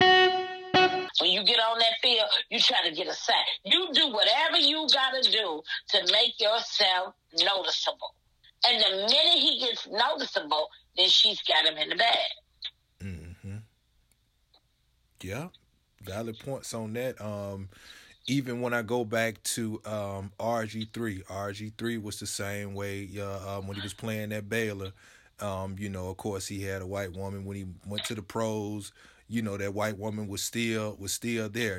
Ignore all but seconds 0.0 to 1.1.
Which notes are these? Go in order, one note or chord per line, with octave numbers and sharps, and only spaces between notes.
F#4
F#4